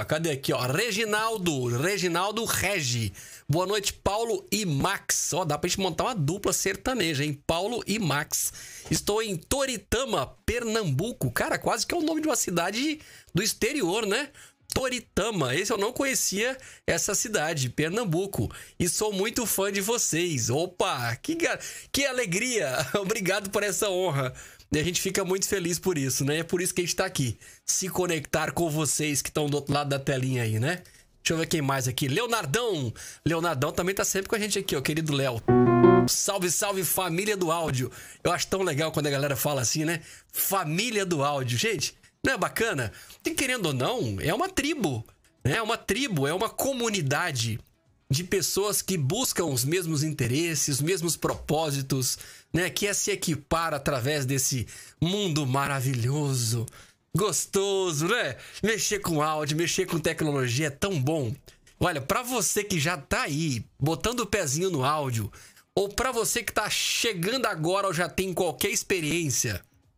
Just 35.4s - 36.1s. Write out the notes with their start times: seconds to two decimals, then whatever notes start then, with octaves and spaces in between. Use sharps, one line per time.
35.48 B2 F#4
35.66 B2 F4
35.83 F#3 F4